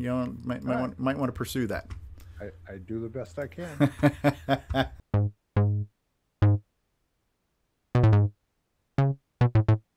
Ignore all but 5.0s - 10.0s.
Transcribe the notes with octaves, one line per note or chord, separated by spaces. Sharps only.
G#2
G#2
G#2
B2
A2
G#2
C#3
B2
A2
A2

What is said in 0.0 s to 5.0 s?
You know, might might, Right. want, might want to pursue that. I, I do the best I can.